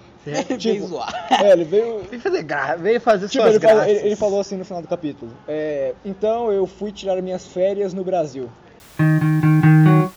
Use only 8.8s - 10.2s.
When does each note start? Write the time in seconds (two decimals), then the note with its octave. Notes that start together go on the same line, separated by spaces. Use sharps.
8.99 D#3
9.21 D#3
9.43 D#3
9.63 D#3
9.86 F#3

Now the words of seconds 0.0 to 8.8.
Ele veio Tipo, zoar. É, ele veio, Veio fazer gra... veio fazer Tipo, suas ele falou, graças. ele, ele falou assim no final do capítulo. é, então eu fui tirar minhas férias no Brasil.